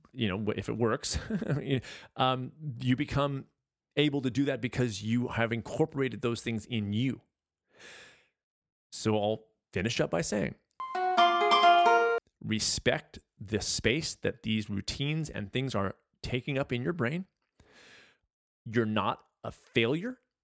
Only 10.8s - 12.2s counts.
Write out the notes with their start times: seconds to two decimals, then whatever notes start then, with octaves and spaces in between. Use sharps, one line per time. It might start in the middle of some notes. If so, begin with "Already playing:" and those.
Already playing: C6
10.95 F#4
11.17 F4 C6 D6
11.41 G#4
11.51 C6 D6
11.63 F4
11.86 A#4